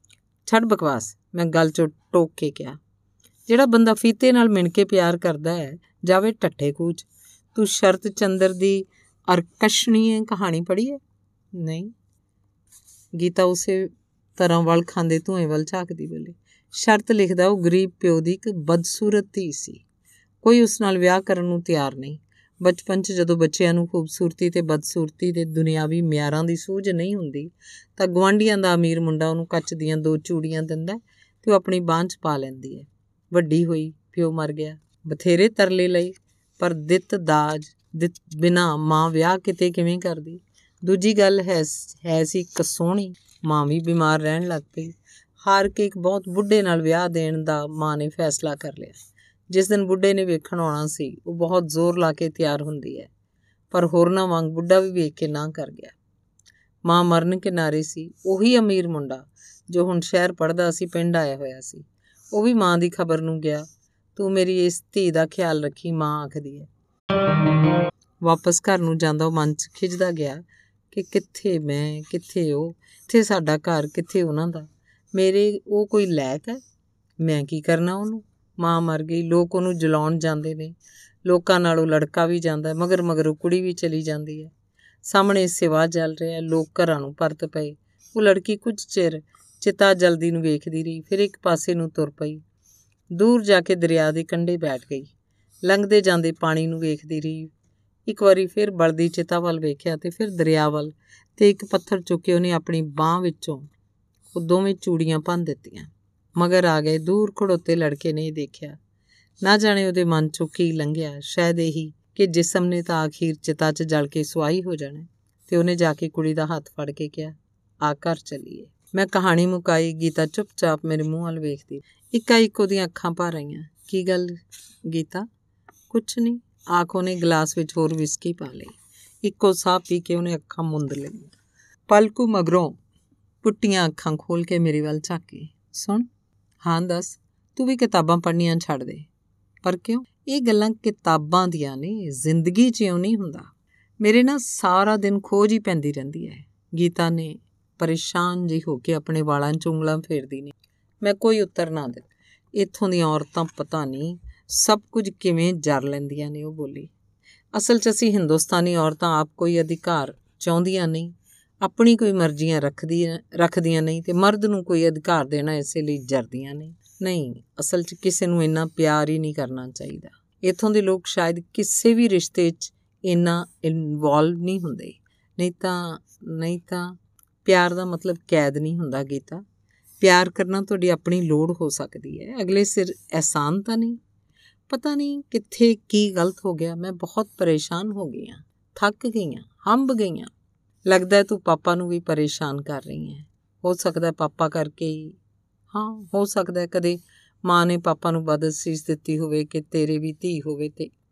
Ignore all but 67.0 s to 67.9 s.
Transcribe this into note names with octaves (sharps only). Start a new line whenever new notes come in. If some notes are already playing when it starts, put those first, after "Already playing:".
G3
D#3
D#3
F3